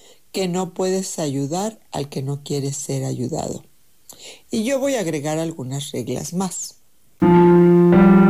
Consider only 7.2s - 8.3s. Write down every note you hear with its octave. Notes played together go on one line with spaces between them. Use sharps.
F3
G3